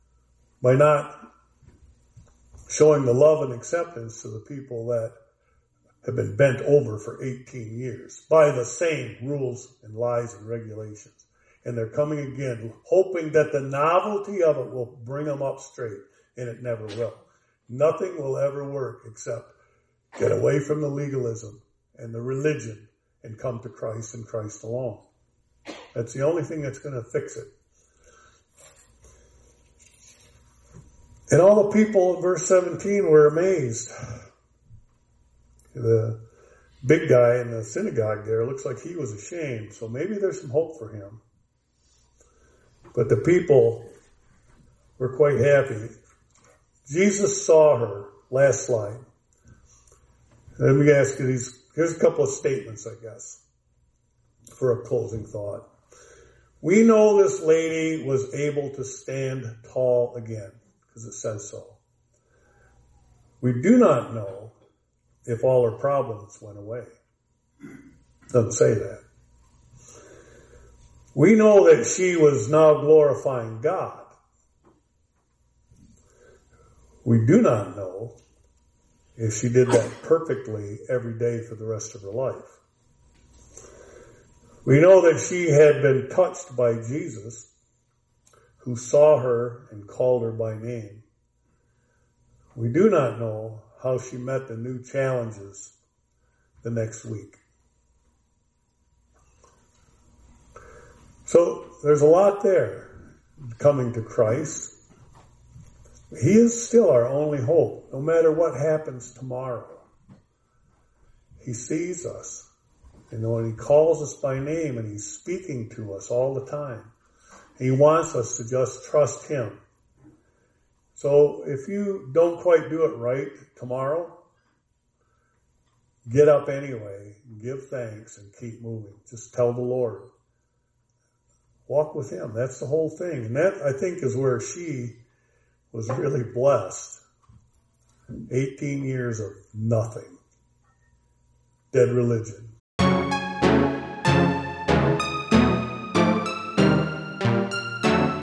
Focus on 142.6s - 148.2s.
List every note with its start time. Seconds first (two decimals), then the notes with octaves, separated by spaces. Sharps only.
142.79 F2 C#3 F#3 C#6
143.11 G#5
143.42 E2 C#3 F#3 A3
144.05 F2 C#3 F3 A5
144.68 D#2 C#3 E3 G#3
145.00 D#6
145.31 E2 B2 F#3 A3 D#6
145.95 G#2 F3 A3 D6
146.26 E6
146.57 E2 C3 D#3 G3 F6
147.21 A#2 G3
147.51 F6
147.83 F2 D3 F#3 A3 E6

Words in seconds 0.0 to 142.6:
by not showing the love and acceptance to the people that have been bent over for 18 years by the same rules and lies and regulations and they're coming again, hoping that the novelty of it will bring them up straight, and it never will. Nothing will ever work except get away from the legalism and the religion and come to Christ and Christ alone. That's the only thing that's going to fix it. And all the people in verse 17 were amazed. The big guy in the synagogue there looks like he was ashamed, so maybe there's some hope for him. But the people were quite happy. Jesus saw her. Last slide. Let me ask you these. Here's a couple of statements, I guess, for a closing thought. We know this lady was able to stand tall again, because it says so. We do not know if all her problems went away. Doesn't say that. We know that she was now glorifying God. We do not know if she did that perfectly every day for the rest of her life. We know that she had been touched by Jesus, who saw her and called her by name. We do not know how she met the new challenges the next week. So there's a lot there coming to Christ. He is still our only hope, no matter what happens tomorrow. He sees us. And when he calls us by name and he's speaking to us all the time, he wants us to just trust him. So if you don't quite do it right tomorrow, get up anyway, give thanks and keep moving. Just tell the Lord, walk with him. That's the whole thing. And that, I think, is where she was really blessed. 18 years of nothing. Dead religion.